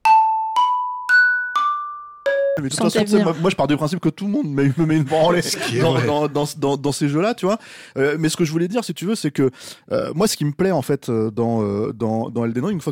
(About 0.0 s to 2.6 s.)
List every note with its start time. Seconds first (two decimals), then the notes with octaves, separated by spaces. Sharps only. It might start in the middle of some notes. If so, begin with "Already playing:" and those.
0.05 A5
0.56 B5
1.09 F#6
1.56 D6
2.26 C#5